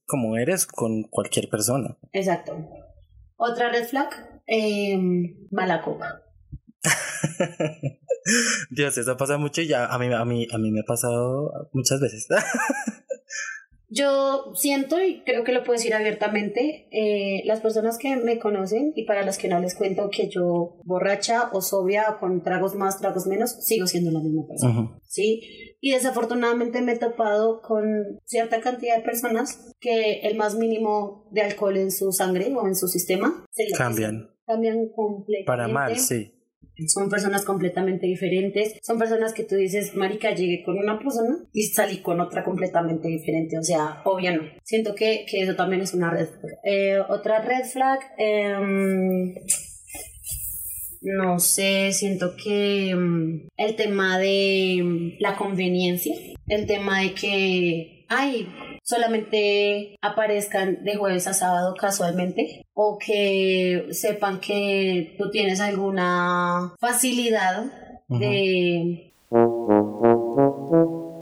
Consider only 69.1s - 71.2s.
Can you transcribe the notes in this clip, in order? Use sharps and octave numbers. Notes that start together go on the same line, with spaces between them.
A#2
G#2
A#2
C#3
E3